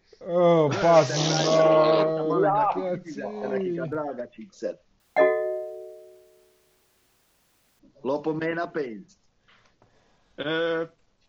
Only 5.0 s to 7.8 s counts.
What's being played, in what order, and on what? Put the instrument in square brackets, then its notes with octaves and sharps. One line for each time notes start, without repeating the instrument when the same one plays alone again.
[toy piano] F#4 A4 D#5 F#5